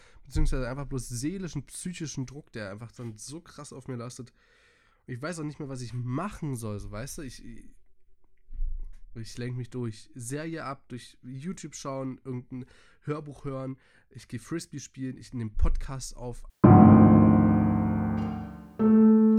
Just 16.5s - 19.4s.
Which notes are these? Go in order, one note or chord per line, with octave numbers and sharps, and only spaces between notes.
G#1 D2 D#3 F3
A3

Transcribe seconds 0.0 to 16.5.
beziehungsweise einfach bloß seelischen, psychischen Druck, der einfach dann so krass auf mir lastet. Ich weiß auch nicht mehr, was ich machen soll, so weißt du? Ich, ich, lenke mich durch Serie ab, durch YouTube schauen, irgendein Hörbuch hören, ich gehe Frisbee spielen, ich nehme Podcast auf.